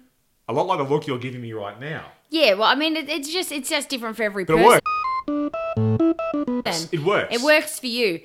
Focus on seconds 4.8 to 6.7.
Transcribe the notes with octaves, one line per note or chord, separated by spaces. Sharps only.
D#6
C6
D4
E5
A2
E4
E5
D4
B3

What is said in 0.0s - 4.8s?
a lot like the look you're giving me right now. Yeah, well, I mean, it, it's just it's just different for every But it person.